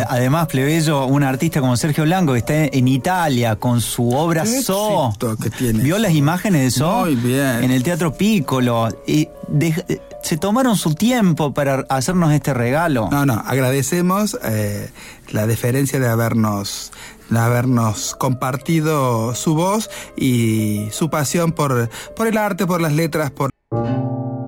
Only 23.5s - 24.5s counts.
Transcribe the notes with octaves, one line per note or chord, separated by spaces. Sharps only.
A#2
C3